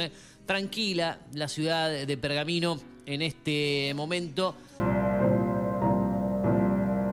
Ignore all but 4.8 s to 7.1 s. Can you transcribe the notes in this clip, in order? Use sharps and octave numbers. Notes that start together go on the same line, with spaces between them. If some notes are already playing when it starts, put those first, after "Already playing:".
Already playing: C2 A#2 F3
C2 A#2 F3 C5
C2 A#2 F3 A#5
C2 A#2 F3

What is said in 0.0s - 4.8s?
¿eh? Tranquila la ciudad de Pergamino en este momento